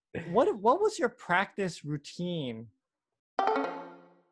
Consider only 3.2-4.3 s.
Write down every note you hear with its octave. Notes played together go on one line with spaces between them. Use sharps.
G4
A4
C#4
F3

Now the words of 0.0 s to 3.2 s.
what what was your practice routine?